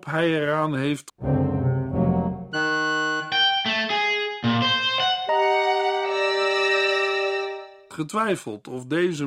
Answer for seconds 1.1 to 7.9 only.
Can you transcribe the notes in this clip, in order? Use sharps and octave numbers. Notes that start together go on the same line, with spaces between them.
C#2 F#2 D3 C4
C3
F1 F#3 A#3
D#3 F#6
G5
A3
G#4
A#2
C5
F#5
G4 D#5 F#5 A#5
D5 E6 A#6